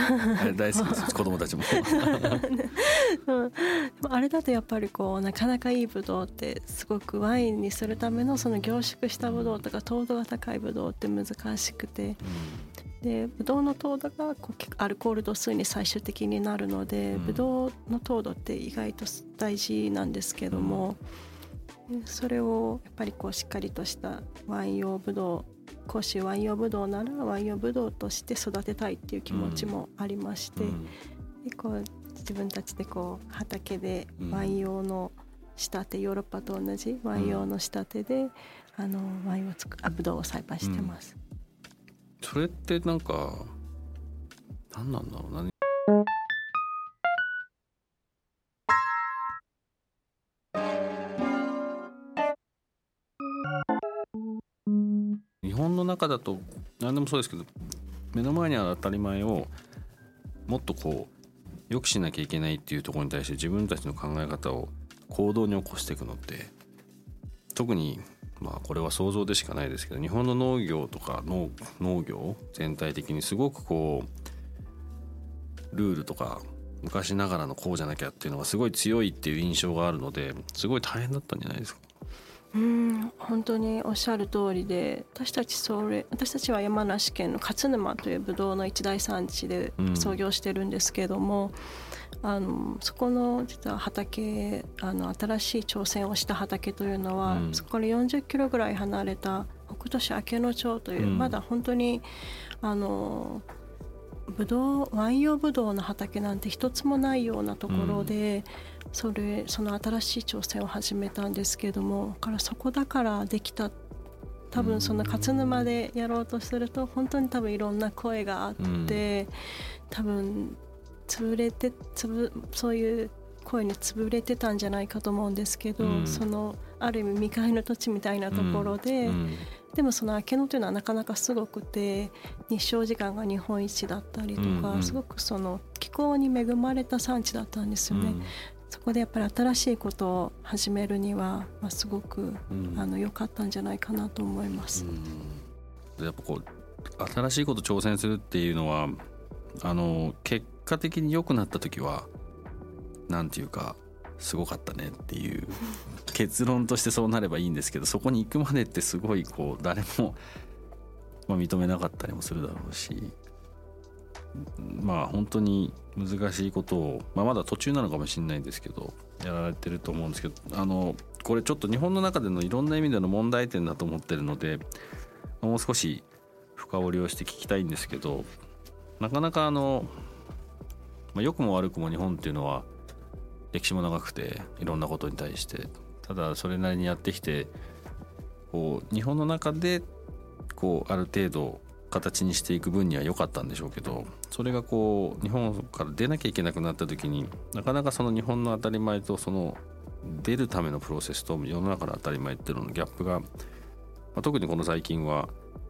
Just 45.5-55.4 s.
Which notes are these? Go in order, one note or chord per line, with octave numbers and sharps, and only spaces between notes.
C#5
G#3
A5
A6
D#6
F5
F#6
A#5 C6 E6 G#6 A#6
F#2 G3 G#3 D#5
G3 B3 C#4 F4
D4 D5 D#5 A5
C#4 D#6
D3 C#5 F#5 F6
A3 C#4 E4 C5 F#5 A5
G#4 E5
A3
G#3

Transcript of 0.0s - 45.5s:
大好きです子供たち も。あれだとやっぱりこうなかなかいいぶどうってすごくワインにするためのその凝縮したぶどうとか糖度が高いぶどうって難しくて、うん、でぶどうの糖度がこうアルコール度数に最終的になるので、うん、ぶどうの糖度って意外と大事なんですけども、うん、それをやっぱりこうしっかりとしたワイン用ぶどう甲州ワイン用ブドウならワイン用ブドウとして育てたいっていう気持ちもありまして、うん、でこう自分たちでこう畑でワイン用の仕立て、ヨーロッパと同じワイン用の仕立てで、あのワインをつくあブドウを栽培してます。それってなんか何なんだろうな。